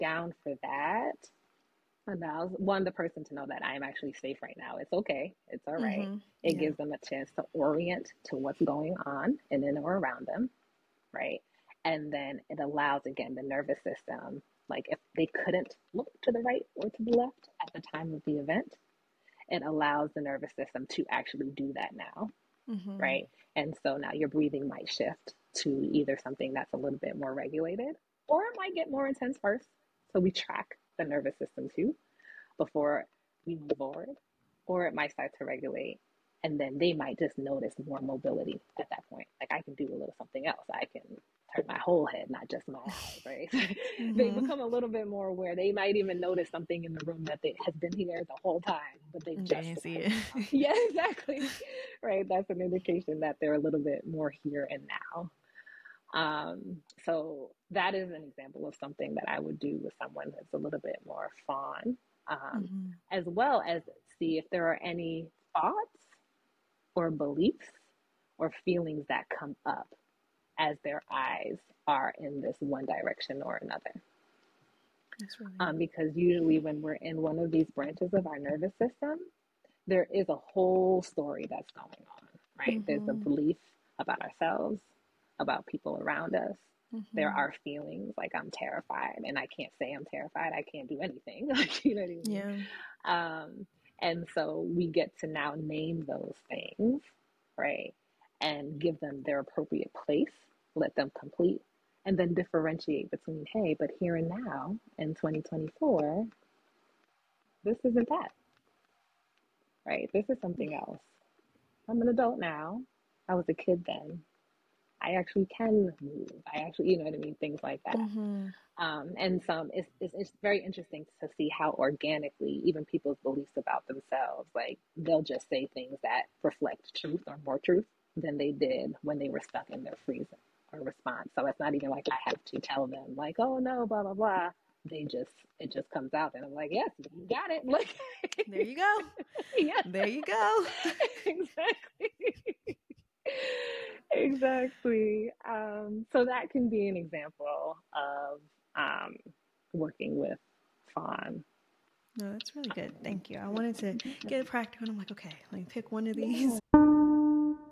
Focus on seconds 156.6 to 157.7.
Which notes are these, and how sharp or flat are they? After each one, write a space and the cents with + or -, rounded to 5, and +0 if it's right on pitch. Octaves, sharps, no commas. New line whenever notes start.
D4 +35